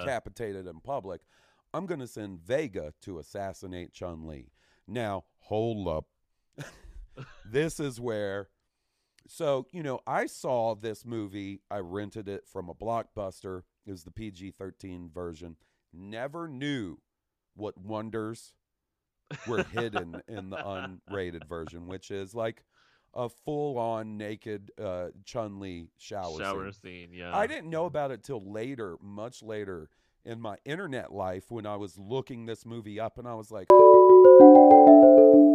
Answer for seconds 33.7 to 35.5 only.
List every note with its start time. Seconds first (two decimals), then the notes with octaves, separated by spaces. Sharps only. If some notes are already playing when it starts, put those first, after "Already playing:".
Already playing: F#4 D5 B5
33.79 A4
33.94 F#4
34.10 F#4
34.25 C5
34.40 D4 F#5
34.55 D5 G5
34.71 A4 G5
34.87 D4 E5
35.03 C5
35.18 A4
35.33 D4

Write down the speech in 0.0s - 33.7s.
decapitated in public. I'm going to send Vega to assassinate Chun Li. Now, hold up. this is where. So, you know, I saw this movie. I rented it from a blockbuster. It was the PG 13 version. Never knew what wonders were hidden in the unrated version, which is like a full on naked uh, Chun Li shower, shower scene. scene?" Yeah, I didn't know about it till later, much later in my internet life when I was looking this movie up and I was like,